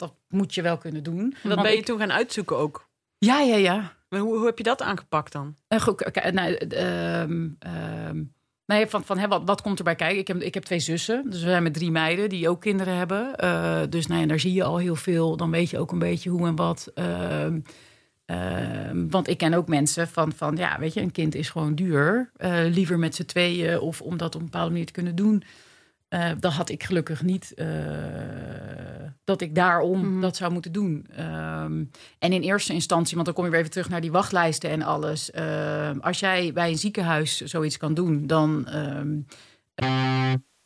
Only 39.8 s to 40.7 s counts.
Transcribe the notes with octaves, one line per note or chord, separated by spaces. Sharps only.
C3 G4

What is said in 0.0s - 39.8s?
Dat moet je wel kunnen doen. Wat Want ben je ik- toen gaan uitzoeken ook? Ja, ja, ja. Maar hoe, hoe heb je dat aangepakt dan? En goed, nou, ehm, ehm, nee, van, van hè, wat, wat komt erbij kijken? Ik heb, ik heb twee zussen, dus we zijn met drie meiden die ook kinderen hebben. Eh, dus nou ja, daar zie je al heel veel. Dan weet je ook een beetje hoe en wat. Ehm, ehm, want ik ken ook mensen van, van, ja, weet je, een kind is gewoon duur. Eh, liever met z'n tweeën of om dat op een bepaalde manier te kunnen doen. Eh, dat had ik gelukkig niet, eh, dat ik daarom Mhm. dat zou moeten doen. Ehm, en in eerste instantie, want dan kom je weer even terug naar die wachtlijsten en alles. Ehm, als jij bij een ziekenhuis zoiets kan doen, dan